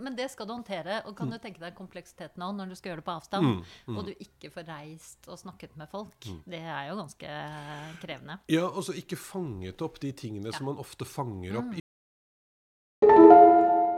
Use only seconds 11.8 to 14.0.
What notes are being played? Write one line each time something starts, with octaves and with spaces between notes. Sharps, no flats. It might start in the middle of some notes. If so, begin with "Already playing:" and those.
G#4
A5
E4
G#4
F5